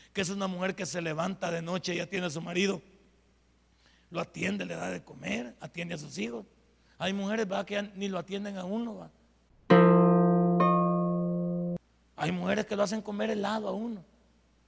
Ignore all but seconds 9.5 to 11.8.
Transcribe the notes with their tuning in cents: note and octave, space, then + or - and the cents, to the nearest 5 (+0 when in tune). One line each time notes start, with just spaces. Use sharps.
F3 +0 E4 -25 A#4 -35
D#5 -25 C#6 -35